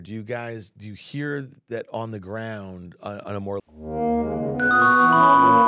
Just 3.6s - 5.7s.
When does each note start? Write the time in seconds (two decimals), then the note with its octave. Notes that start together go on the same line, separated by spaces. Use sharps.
3.69 D#2
3.85 A#3
4.02 D#2
4.17 G#3
4.34 C#3
4.49 B3
4.60 F#6
4.65 A#2
4.71 D#6
4.81 B3 C#6
4.97 E3
5.12 C#4 B5
5.29 A#2
5.45 A#3